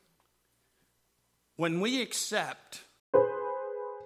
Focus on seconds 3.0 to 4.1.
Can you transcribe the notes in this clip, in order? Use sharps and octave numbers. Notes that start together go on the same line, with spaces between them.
G#4 B4 C5